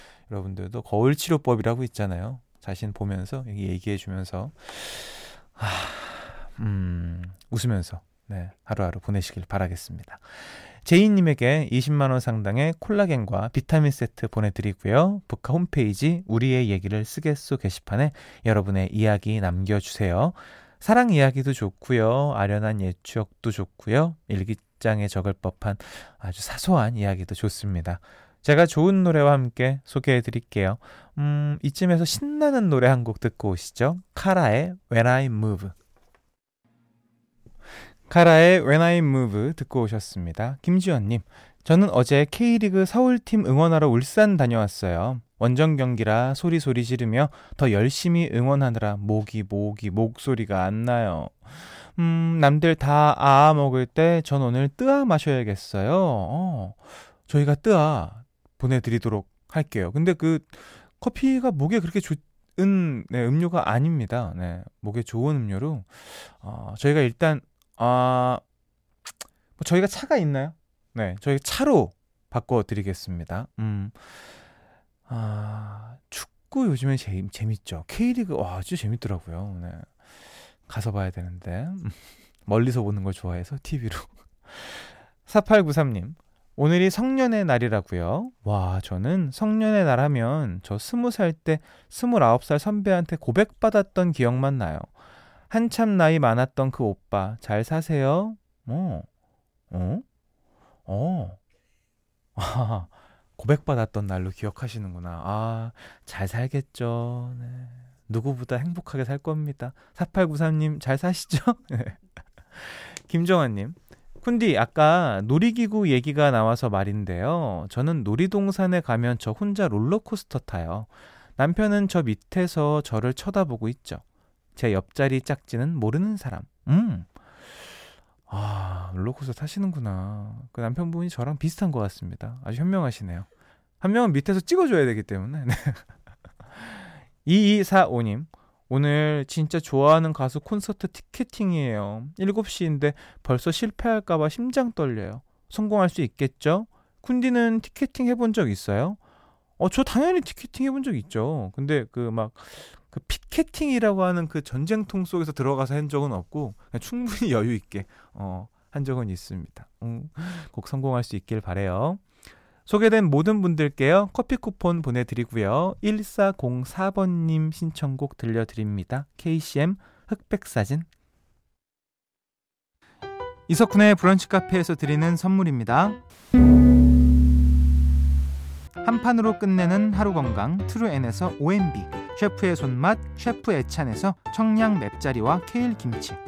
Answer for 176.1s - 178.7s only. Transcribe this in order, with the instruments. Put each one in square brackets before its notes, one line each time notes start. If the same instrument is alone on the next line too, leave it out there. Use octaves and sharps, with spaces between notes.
[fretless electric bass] C#2 B3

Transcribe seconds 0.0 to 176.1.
여러분들도 거울 치료법이라고 있잖아요. 자신 보면서, 얘기해 주면서. 아, 음, 웃으면서, 네, 하루하루 보내시길 바라겠습니다. 제이님에게 20만원 상당의 콜라겐과 비타민 세트 보내드리고요. 북카 홈페이지 우리의 얘기를 쓰겠소 게시판에 여러분의 이야기 남겨주세요. 사랑 이야기도 좋고요. 아련한 옛 추억도 좋고요. 일기장에 적을 법한 아주 사소한 이야기도 좋습니다. 제가 좋은 노래와 함께 소개해 드릴게요. 음, 이쯤에서 신나는 노래 한 곡 듣고 오시죠. 카라의 When I Move. 카라의 When I Move 듣고 오셨습니다. 김지원님, 저는 어제 K리그 서울팀 응원하러 울산 다녀왔어요. 원정 경기라 소리 소리 지르며 더 열심히 응원하느라 목이 목이 목소리가 안 나요. 음, 남들 다아 먹을 때 전 오늘 뜨아 마셔야겠어요. 어, 저희가 뜨아 보내드리도록 할게요. 근데 그 커피가 목에 그렇게 좋 은 네, 음료가 아닙니다. 네, 목에 좋은 음료로 어, 저희가 일단 아, 뭐 저희가 차가 있나요? 네, 저희 차로 바꿔드리겠습니다. 음, 아, 축구 요즘에 재, 재밌죠. K리그, 와, 진짜 재밌더라고요. 네. 가서 봐야 되는데. 멀리서 보는 걸 좋아해서 TV로. 4893님, 오늘이 성년의 날이라고요. 와, 저는 성년의 날 하면 저 스무 살 때 스물아홉 살 선배한테 고백받았던 기억만 나요. 한참 나이 많았던 그 오빠, 잘 사세요? 어, 어? 어. 고백받았던 날로 기억하시는구나. 아, 잘 살겠죠. 네. 누구보다 행복하게 살 겁니다. 4893님, 잘 사시죠? 네. 김정환님, 쿤디, 아까 놀이기구 얘기가 나와서 말인데요. 저는 놀이동산에 가면 저 혼자 롤러코스터 타요. 남편은 저 밑에서 저를 쳐다보고 있죠. 제 옆자리 짝지는 모르는 사람. 음. 아, 롤러코스터 타시는구나. 그 남편분이 저랑 비슷한 것 같습니다. 아주 현명하시네요. 한 명은 밑에서 찍어줘야 되기 때문에. 네. 2245님, 오늘 진짜 좋아하는 가수 콘서트 티켓팅이에요. 7시인데 벌써 실패할까봐 심장 떨려요. 성공할 수 있겠죠? 쿤디는 티켓팅 해본 적 있어요? 어, 저 당연히 티켓팅 해본 적 있죠. 근데 그 막, 그 피켓팅이라고 하는 그 전쟁통 속에서 들어가서 한 적은 없고 충분히 여유 있게 어, 한 적은 있습니다. 음, 꼭 성공할 수 있길 바래요. 소개된 모든 분들께요. 커피 쿠폰 보내드리고요. 1404번님 신청곡 들려드립니다. KCM 흑백사진 이석훈의 브런치 카페에서 드리는 선물입니다.